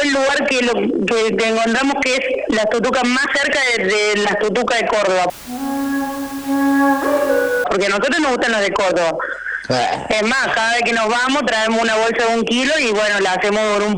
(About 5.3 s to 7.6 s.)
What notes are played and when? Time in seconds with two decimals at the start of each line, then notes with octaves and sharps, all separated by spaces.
5.46 B3
5.57 C#4
6.44 C#4
7.04 D5
7.17 C#5
7.30 B4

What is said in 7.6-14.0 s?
porque a nosotros nos gustan las de Córdoba. Ah. Es más, cada vez que nos vamos traemos una bolsa de un kilo y bueno, la hacemos por un